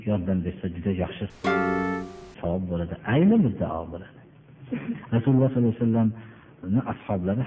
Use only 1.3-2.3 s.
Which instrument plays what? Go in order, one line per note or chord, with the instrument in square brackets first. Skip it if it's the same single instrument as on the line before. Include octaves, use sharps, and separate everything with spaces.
[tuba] F#2 [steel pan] G3 [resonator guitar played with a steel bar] F#4 G4 F5 [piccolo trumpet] A4